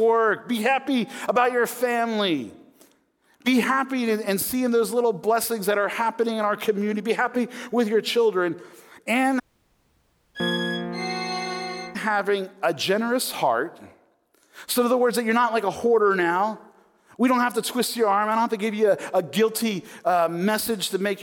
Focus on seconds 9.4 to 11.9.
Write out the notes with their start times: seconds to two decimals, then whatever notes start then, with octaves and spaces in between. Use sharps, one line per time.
10.40 F3 A#3 G#6
10.95 F#4 C7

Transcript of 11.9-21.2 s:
having a generous heart. So, in other words, that you're not like a hoarder now. We don't have to twist your arm. I don't have to give you a, a guilty uh, message to make